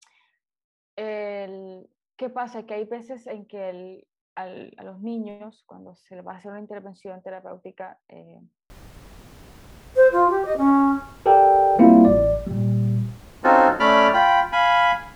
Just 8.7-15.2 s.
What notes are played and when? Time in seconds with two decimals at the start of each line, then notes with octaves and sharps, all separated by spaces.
9.96 C5
10.12 F4
10.30 G4
10.45 D#5
10.57 C#4
11.26 G4 A4 A#4 D5 G5
11.79 G3 A#3 C4 E4 F4
12.05 A1 D5
12.47 A#2 G3
13.44 C4 C#4 D#4 F4 F#4 A4
13.80 A3 C#4 D5 B5 D6 F6
14.13 F4 G5 B5
14.52 F5 G#5 B5